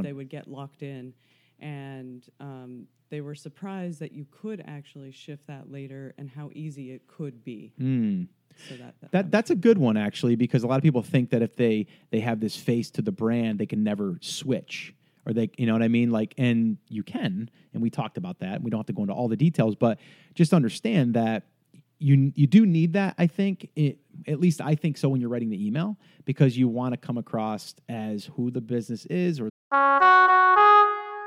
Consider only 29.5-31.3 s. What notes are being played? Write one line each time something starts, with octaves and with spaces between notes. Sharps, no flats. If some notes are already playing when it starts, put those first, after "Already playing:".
C#4
F#4
F#4
G#4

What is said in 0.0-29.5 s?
They would get locked in, and um, they were surprised that you could actually shift that later and how easy it could be. Mm. So that, that, That that's a good one actually because a lot of people think that if they they have this face to the brand, they can never switch or they you know what I mean like and you can and we talked about that. We don't have to go into all the details, but just understand that you you do need that I think it, at least I think so when you're writing the email because you want to come across as who the business is or